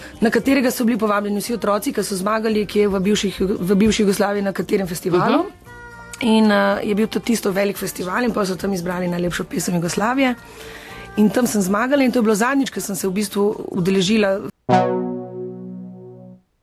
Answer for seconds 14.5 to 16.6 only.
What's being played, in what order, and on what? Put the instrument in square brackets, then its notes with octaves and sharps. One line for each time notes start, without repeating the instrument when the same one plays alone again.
[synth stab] B2 F#3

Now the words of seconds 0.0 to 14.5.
Na katerega so bili povabljeni vsi otroci, ki so zmagali, ki je v, bivših, v bivši Jugoslaviji na katerem festivalu. Uh -huh. In uh, je bil to tisto velik festival, in pa so tam izbrali najlepšo pesem Jugoslavije. In tam sem zmagala, in to je bilo zadnjič, ko sem se v bistvu udeležila